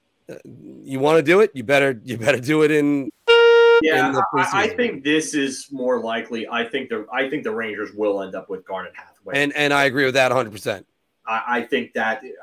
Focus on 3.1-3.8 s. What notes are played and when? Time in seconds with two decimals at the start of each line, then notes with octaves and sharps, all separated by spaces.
3.29 A#4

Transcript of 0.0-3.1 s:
you want to do it, you better you better do it in.